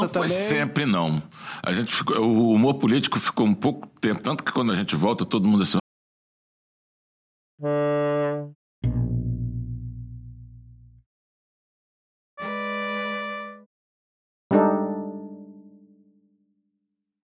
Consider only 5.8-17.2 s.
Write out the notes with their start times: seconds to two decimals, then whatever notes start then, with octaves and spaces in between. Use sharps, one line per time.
7.61 D3
8.84 A#1 B2
12.39 G#3 B4 D5
14.51 G3 G#3 D4 D#4 A4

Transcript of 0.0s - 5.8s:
foi também. sempre, não. A gente ficou, o humor político ficou um pouco tempo, tanto que quando a gente volta, todo mundo assim,